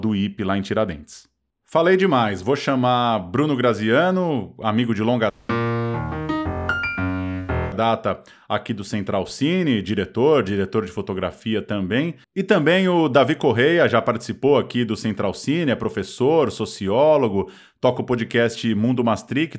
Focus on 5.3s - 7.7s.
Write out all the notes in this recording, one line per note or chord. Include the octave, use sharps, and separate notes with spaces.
A#2
D#2
D#3
D#4
F1
F6
D7
F#2
E1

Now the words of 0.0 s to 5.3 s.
do IP lá em Tiradentes. Falei demais, vou chamar Bruno Graziano, amigo de longa